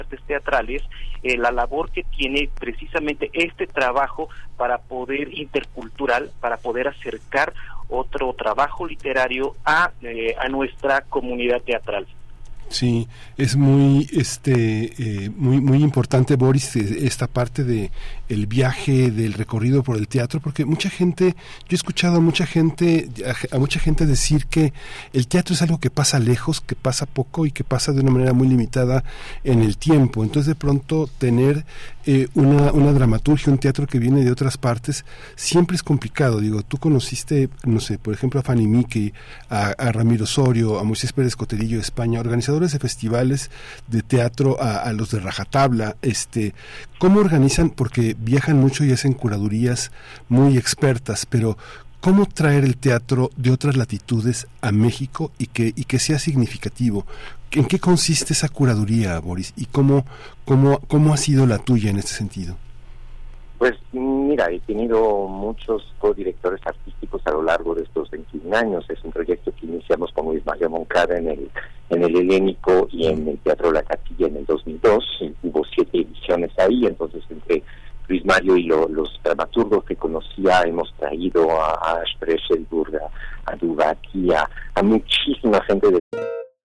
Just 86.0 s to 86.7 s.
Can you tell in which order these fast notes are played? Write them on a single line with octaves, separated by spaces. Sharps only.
A#4 E5 C5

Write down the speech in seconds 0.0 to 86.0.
artes teatrales eh, la labor que tiene precisamente este trabajo para poder intercultural, para poder acercar otro trabajo literario a, eh, a nuestra comunidad teatral. Sí, es muy, este, eh, muy, muy importante, Boris, esta parte de el viaje, del recorrido por el teatro, porque mucha gente, yo he escuchado a mucha gente, a, mucha gente decir que el teatro es algo que pasa lejos, que pasa poco y que pasa de una manera muy limitada en el tiempo. Entonces, de pronto, tener eh, una, una dramaturgia, un teatro que viene de otras partes, siempre es complicado. Digo, tú conociste, no sé, por ejemplo, a Fanny Mickey, a, a Ramiro Osorio, a Moisés Pérez Coterillo de España, organizadores de festivales de teatro a, los de rajatabla, este, ¿cómo organizan? Porque viajan mucho y hacen curadurías muy expertas, pero ¿cómo traer el teatro de otras latitudes a México y que, y que sea significativo? ¿En qué consiste esa curaduría, Boris? ¿Y cómo, cómo, cómo ha sido la tuya en este sentido? Pues mira, he tenido muchos co-directores artísticos a lo largo de estos 21 años. Es un proyecto que iniciamos con Luis Mario Moncada en el, en el Helénico y en el Teatro La Catilla en el 2002. Hubo siete ediciones ahí, entonces entre Luis Mario y los dramaturgos que conocía hemos traído a, a a, a a, muchísima gente de